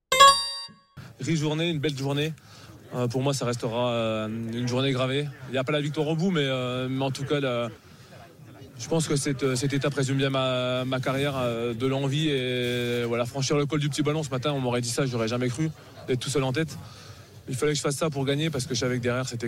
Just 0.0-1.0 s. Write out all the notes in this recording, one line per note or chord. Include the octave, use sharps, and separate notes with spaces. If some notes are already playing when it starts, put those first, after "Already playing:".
C5
C#5
A#5